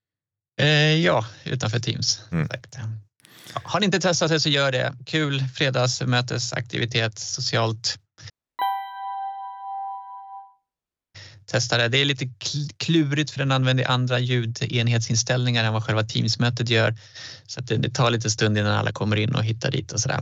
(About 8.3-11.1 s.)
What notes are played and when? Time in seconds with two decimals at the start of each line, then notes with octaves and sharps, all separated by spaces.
8.59 G5 B5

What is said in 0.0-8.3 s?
Eh, ja, utanför Teams. Mm. Har ni inte testat det så gör det. Kul fredagsmötesaktivitet, socialt.